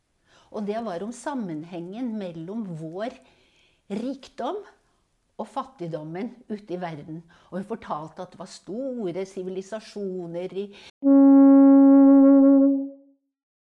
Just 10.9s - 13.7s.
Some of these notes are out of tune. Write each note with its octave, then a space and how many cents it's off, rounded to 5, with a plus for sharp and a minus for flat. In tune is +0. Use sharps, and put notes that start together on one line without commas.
C#4 -15